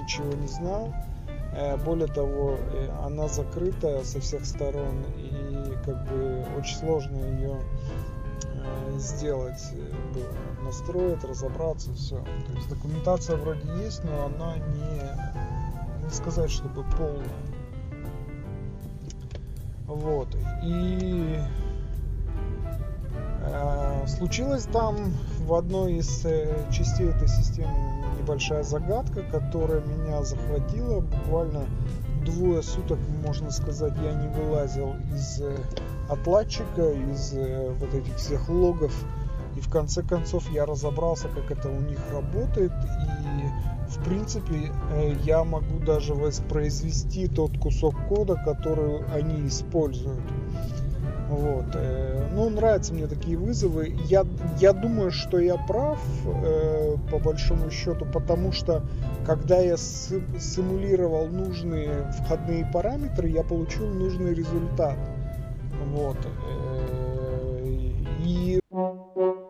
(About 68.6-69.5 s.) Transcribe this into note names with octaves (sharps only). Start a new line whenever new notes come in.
F#3
F#3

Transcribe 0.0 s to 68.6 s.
ничего не знал. Э, более того, э, она закрыта со всех сторон и как бы очень сложно ее э, сделать настроить, разобраться, все. То есть документация вроде есть, но она не, не сказать, чтобы полная. Вот. И э, случилось там в одной из э, частей этой системы небольшая загадка, которая меня захватила. Буквально двое суток, можно сказать, я не вылазил из э, отладчика, из вот этих всех логов. И в конце концов я разобрался, как это у них работает. И в принципе э, я могу даже воспроизвести тот кусок кода, который они используют. Вот. Э, ну, нравятся мне такие вызовы. Я, я думаю, что я прав, э, по большому счету, потому что, когда я симулировал нужные входные параметры, я получил нужный результат. Вот. И